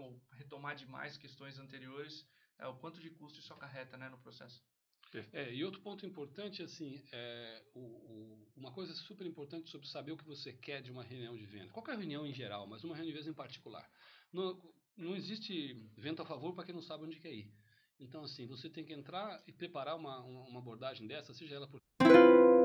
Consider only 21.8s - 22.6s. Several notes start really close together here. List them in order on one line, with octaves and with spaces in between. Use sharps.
C4 E4 B4 F4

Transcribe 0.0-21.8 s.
ou retomar demais questões anteriores, é, o quanto de custo isso acarreta né, no processo. É, e outro ponto importante, assim, é o, o, uma coisa super importante sobre saber o que você quer de uma reunião de venda. Qualquer reunião em geral, mas uma reunião de venda em particular. Não, não existe vento a favor para quem não sabe onde quer ir. Então, assim, você tem que entrar e preparar uma, uma abordagem dessa, seja ela por